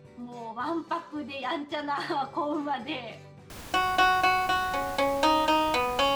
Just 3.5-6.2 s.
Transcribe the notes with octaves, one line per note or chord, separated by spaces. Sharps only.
F#4
F#4
F#4
F#4
C#4
C#4
D#4
D#4
B3
C#4